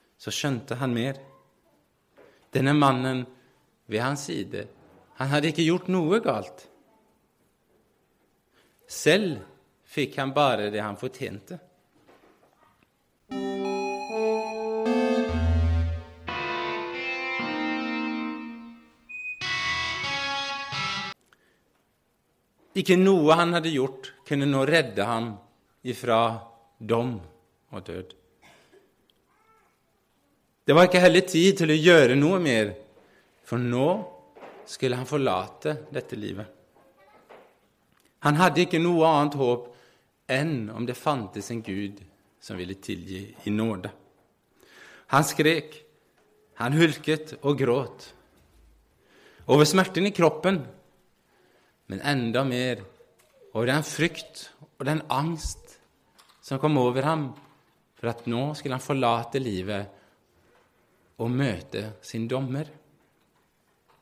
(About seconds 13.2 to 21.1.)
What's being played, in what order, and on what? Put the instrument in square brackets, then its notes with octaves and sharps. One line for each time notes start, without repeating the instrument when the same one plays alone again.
[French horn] G3 [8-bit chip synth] C4
[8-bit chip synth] G#5
[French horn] A3
A3
[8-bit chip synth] A#3 B3 C5
E2
[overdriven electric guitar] A3 F#4 [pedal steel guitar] F4 B4 D#5
[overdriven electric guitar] C4
[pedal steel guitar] A#3 D#4
[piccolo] D#7
[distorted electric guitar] E4 F#4 [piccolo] B6
[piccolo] C#7
[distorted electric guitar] C#4 [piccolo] G#5
[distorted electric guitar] G3 [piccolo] E6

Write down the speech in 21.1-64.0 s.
Ikke noe han hadde gjort, kunne nå redde ham ifra dom og død. Det var ikke heller tid til å gjøre noe mer, for nå skulle han forlate dette livet. Han hadde ikke noe annet håp enn om det fantes en Gud som ville tilgi i nåde. Han skrek, han hulket og gråt over smerten i kroppen, men enda mer over den frykt og den angst som kom over ham for at nå skulle han forlate livet og møte sin dommer.